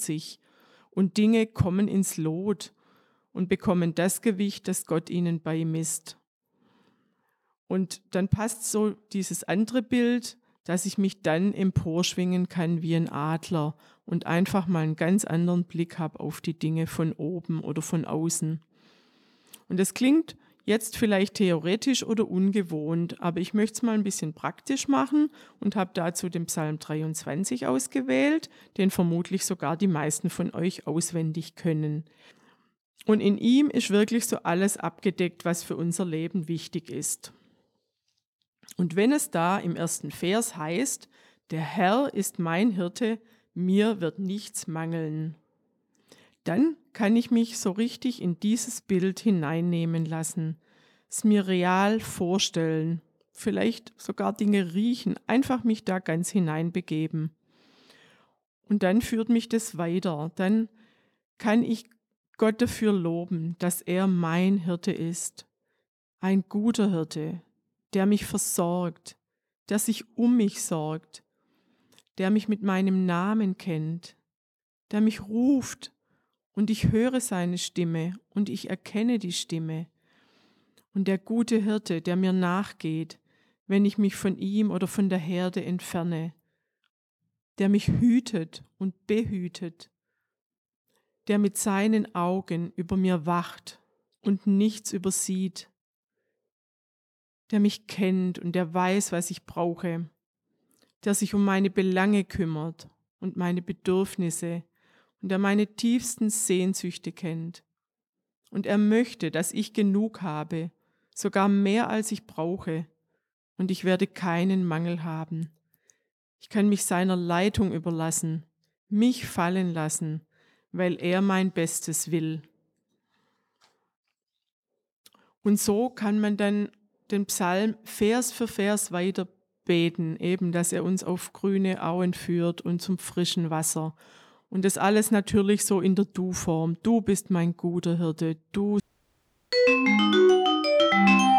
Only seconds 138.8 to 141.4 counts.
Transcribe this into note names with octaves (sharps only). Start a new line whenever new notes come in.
B4
C4
G#3
D#4
F#4
F#5
D#4
D5
E4
G3
C4
G5